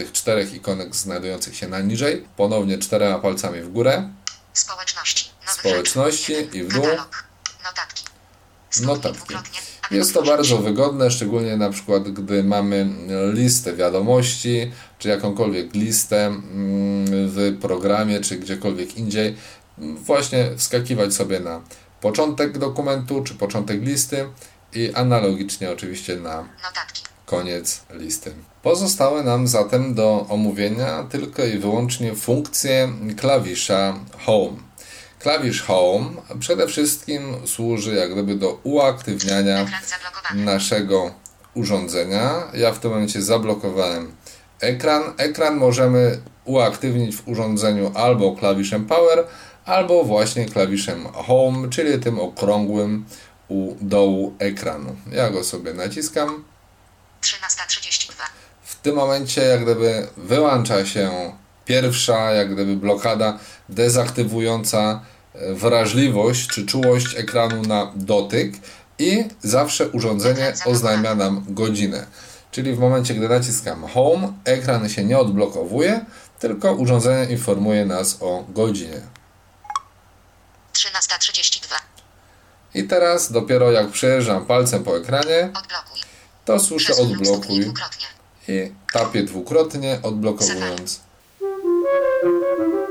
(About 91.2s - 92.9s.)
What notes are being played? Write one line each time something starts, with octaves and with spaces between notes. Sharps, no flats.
G4
F4
C#5
C5
F4
C#5
E4
G4